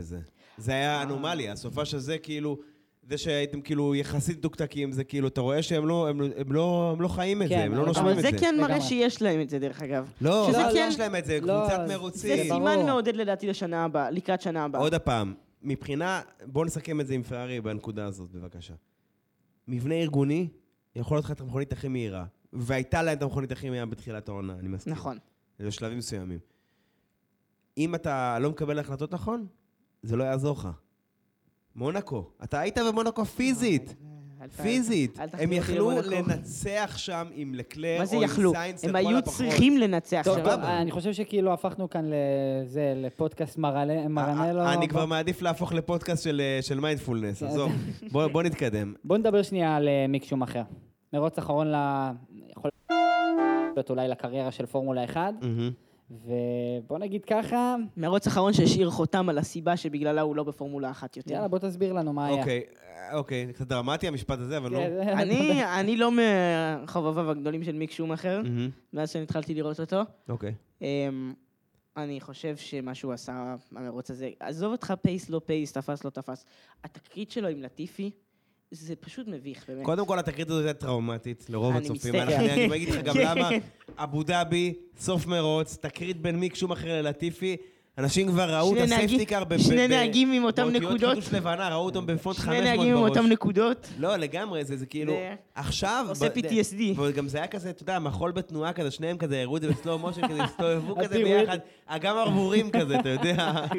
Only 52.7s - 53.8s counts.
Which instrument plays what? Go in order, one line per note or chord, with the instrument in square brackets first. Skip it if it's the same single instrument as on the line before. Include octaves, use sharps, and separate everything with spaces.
[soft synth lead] E4 [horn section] F5
[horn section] E3 D4 G4